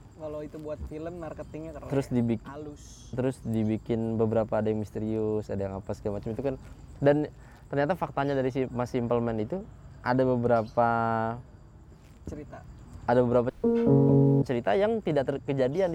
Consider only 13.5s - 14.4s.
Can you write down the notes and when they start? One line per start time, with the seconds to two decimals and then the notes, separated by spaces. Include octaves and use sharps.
13.64 A#3
13.87 C#3
14.09 C#3